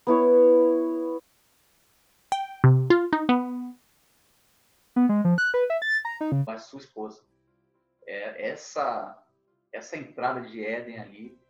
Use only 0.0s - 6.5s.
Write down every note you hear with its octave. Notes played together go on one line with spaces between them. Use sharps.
B3 E4 C#5
G5
C3
F4
D#4
B3
B3
G#3
F3
F#6
B4
E5
A6
A#5
D#4
C#3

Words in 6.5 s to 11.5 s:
a sua esposa. É, essa essa entrada de Éden ali